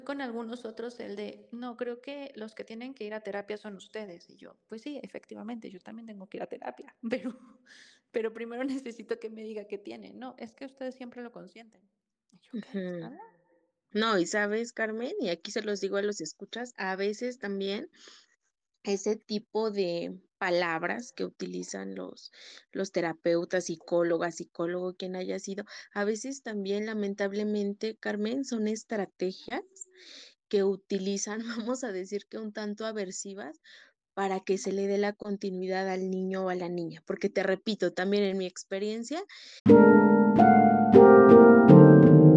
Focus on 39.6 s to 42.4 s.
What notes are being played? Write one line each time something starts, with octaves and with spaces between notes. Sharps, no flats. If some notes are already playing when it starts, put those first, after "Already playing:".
G#3 A3 B3 D4 A#4
A3 D4 F4 F5 F#5
A3 C4 G4 A#4
A#3 E4 A#4
D3 F#3 C4 D#4 A4 C5
D#3 B3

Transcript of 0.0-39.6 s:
con algunos otros el de, no, creo que los que tienen que ir a terapia son ustedes. Y yo, pues sí, efectivamente, yo también tengo que ir a terapia, pero, pero primero necesito que me diga qué tiene. No, es que ustedes siempre lo consienten. No, y sabes, Carmen, y aquí se los digo a los escuchas, a veces también ese tipo de palabras que utilizan los, los terapeutas, psicólogas, psicólogo, quien haya sido, a veces también lamentablemente, Carmen, son estrategias que utilizan, vamos a decir que un tanto aversivas, para que se le dé la continuidad al niño o a la niña. Porque te repito, también en mi experiencia,